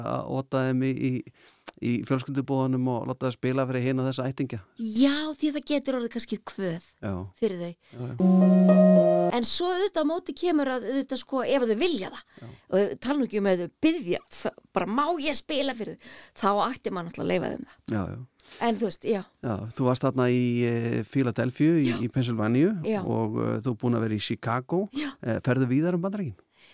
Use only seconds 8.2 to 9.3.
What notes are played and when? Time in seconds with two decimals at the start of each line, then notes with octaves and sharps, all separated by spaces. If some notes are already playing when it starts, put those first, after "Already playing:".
Already playing: F#3 F4
8.41 D#5
8.69 D#5
8.96 F3 D#5